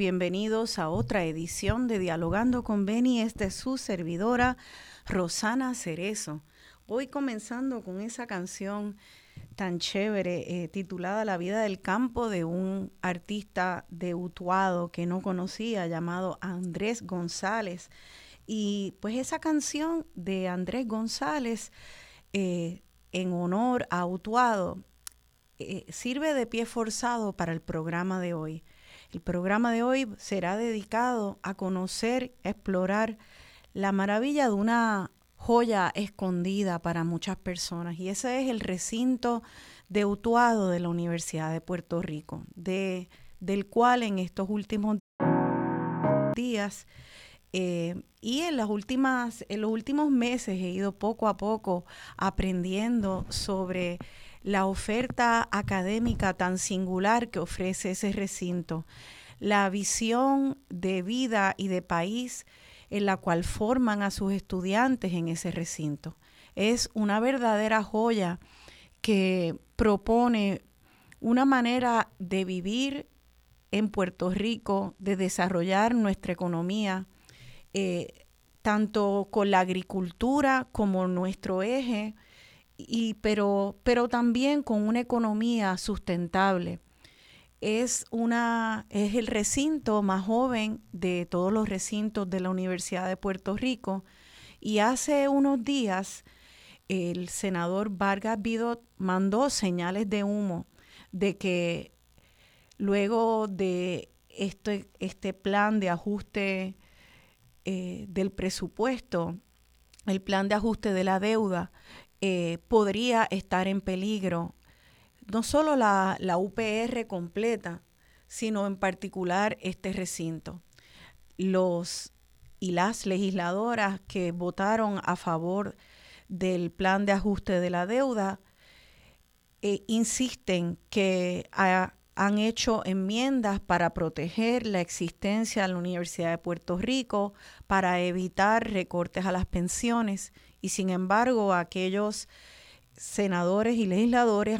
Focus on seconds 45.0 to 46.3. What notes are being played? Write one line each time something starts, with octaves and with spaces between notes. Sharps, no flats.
E2 B2 F#3 C#4
C#2 C#3 G#3 D#4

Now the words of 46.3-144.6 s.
días eh, y en, las últimas, en los últimos meses he ido poco a poco aprendiendo sobre la oferta académica tan singular que ofrece ese recinto, la visión de vida y de país en la cual forman a sus estudiantes en ese recinto. Es una verdadera joya que propone una manera de vivir en Puerto Rico, de desarrollar nuestra economía, eh, tanto con la agricultura como nuestro eje, y, pero, pero también con una economía sustentable. Es, una, es el recinto más joven de todos los recintos de la Universidad de Puerto Rico y hace unos días el senador Vargas Vidot mandó señales de humo de que luego de este, este plan de ajuste eh, del presupuesto, el plan de ajuste de la deuda, eh, podría estar en peligro no solo la, la UPR completa, sino en particular este recinto. Los y las legisladoras que votaron a favor del plan de ajuste de la deuda eh, insisten que han hecho enmiendas para proteger la existencia de la Universidad de Puerto Rico, para evitar recortes a las pensiones y sin embargo aquellos senadores y legisladores,